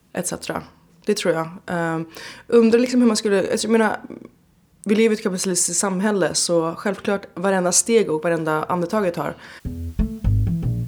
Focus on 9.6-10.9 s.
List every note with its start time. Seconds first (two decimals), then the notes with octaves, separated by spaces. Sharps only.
9.65 E2
9.99 A3
10.24 G#1
10.47 E3
10.63 A#1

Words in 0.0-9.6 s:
etc. Det tror jag. Eh, undrar liksom hur man skulle, alltså, jag menar, vi lever i ett kapitalistiskt samhälle så självklart varenda steg och varenda andetag jag tar